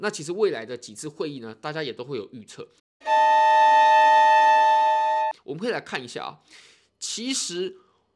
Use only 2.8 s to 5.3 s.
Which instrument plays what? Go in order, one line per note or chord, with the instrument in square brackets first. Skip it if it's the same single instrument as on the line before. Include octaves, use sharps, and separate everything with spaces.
[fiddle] D#5 A5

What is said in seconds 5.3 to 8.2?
我们可以来看一下啊。其实